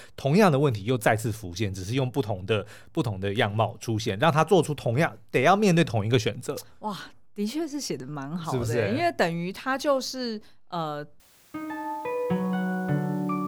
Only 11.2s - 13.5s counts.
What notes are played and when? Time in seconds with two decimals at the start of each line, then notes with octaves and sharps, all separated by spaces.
11.54 D#4
11.70 A5
12.05 B4
12.30 F#3
12.53 F#5
12.88 D3
13.29 D6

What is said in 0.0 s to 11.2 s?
同样的问题又再次浮现，只是用不同的不同的样貌出现，让他做出同样得要面对同一个选择。哇，的确是写的蛮好的，是不是？因为等于他就是呃，